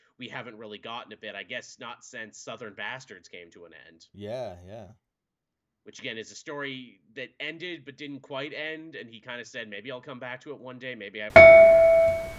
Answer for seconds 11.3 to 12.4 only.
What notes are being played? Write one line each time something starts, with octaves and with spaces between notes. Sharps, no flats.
E5 C#7